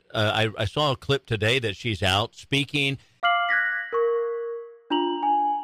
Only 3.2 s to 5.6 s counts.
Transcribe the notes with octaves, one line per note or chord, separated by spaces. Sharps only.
F5 D6 F6 C7 F#7
F#6 G#6 A#6 B6
A#4 C#6
D4 F4 A#5 F7 F#7
G#5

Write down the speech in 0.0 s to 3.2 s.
Uh, I, I, saw a clip today that she's out speaking